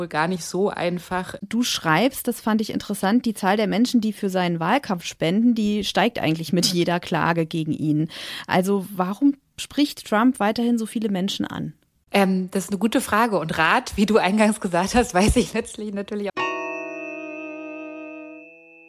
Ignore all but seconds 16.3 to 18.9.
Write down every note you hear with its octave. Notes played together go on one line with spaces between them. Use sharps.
E3 D#4 F#4 A#5 D#7 E7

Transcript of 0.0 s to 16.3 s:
wohl gar nicht so einfach. Du schreibst, das fand ich interessant, die Zahl der Menschen, die für seinen Wahlkampf spenden, die steigt eigentlich mit jeder Klage gegen ihn. Also warum spricht Trump weiterhin so viele Menschen an? Ähm, das ist eine gute Frage. Und Rat, wie du eingangs gesagt hast, weiß ich letztlich natürlich